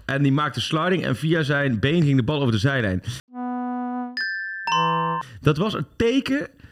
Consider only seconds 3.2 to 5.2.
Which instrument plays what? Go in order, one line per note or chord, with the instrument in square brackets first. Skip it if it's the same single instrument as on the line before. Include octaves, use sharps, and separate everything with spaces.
[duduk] B3
[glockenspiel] G6 A6
[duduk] E3 [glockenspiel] A#5 C6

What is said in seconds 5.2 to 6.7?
Dat was een teken